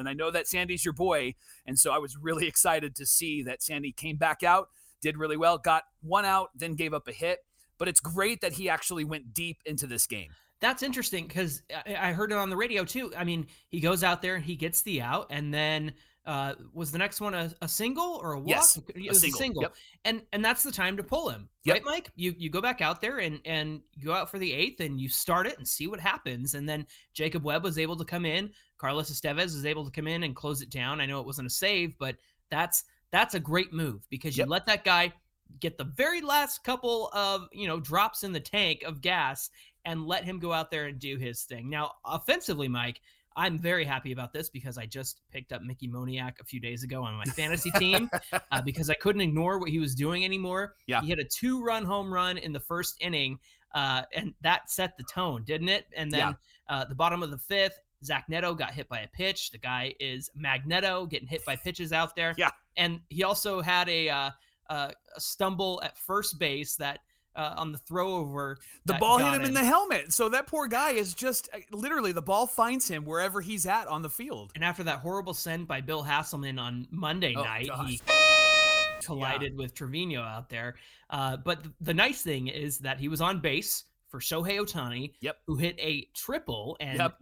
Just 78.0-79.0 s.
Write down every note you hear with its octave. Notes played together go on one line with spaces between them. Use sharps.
D#5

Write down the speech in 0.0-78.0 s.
And I know that Sandy's your boy. And so I was really excited to see that Sandy came back out, did really well, got one out, then gave up a hit. But it's great that he actually went deep into this game. That's interesting because I I heard it on the radio too. I mean, he goes out there and he gets the out, and then uh, was the next one a, a single or a walk? Yes, it a single. a single, Yep. and and that's the time to pull him, Yep. right, Mike? You you go back out there and and go out for the eighth, and you start it and see what happens. And then Jacob Webb was able to come in, Carlos Estevez was able to come in and close it down. I know it wasn't a save, but that's that's a great move because you Yep. let that guy get the very last couple of you know drops in the tank of gas and let him go out there and do his thing. Now, offensively, Mike, I'm very happy about this because I just picked up Mickey Moniak a few days ago on my fantasy team uh, because I couldn't ignore what he was doing anymore. Yeah. He had a two run home run in the first inning, uh, and that set the tone, didn't it? And then Yeah. uh, the bottom of the fifth, Zach Neto got hit by a pitch. The guy is Magneto, getting hit by pitches out there. Yeah. And he also had a, uh, uh, a stumble at first base that uh, on the throw over. The ball hit him in the helmet. So that poor guy is just uh, literally the ball finds him wherever he's at on the field. And after that horrible send by Bill Haselman on Monday Oh, night, he gosh, yeah.